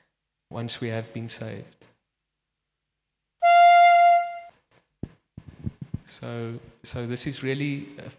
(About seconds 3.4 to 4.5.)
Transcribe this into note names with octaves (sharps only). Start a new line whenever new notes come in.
F5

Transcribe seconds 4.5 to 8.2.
So, so this is really,